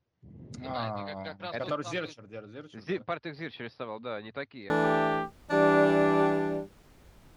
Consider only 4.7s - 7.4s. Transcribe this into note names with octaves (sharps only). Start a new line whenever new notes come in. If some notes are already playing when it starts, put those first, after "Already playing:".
Already playing: E3 A3 D4
G4
E3 G3 D4
G4